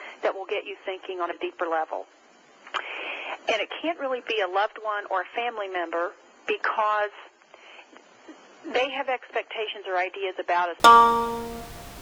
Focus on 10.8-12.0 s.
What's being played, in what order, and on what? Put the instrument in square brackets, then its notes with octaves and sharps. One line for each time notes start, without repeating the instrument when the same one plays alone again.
[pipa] A#3